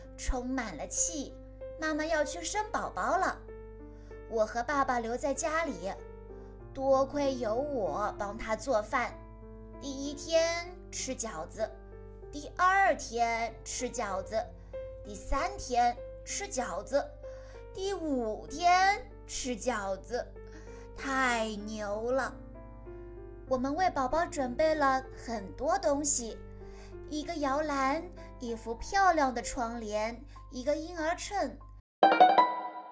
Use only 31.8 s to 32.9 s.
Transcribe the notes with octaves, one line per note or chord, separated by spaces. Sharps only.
G5
A#4
F#5
G5
B5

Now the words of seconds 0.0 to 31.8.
充满了气，妈妈要去生宝宝了。我和爸爸留在家里，多亏有我帮他做饭。第一天吃饺子，第二天吃饺子，第三天吃饺子，第五天吃饺子，太牛了！我们为宝宝准备了很多东西。一个摇篮，一副漂亮的窗帘，一个婴儿秤，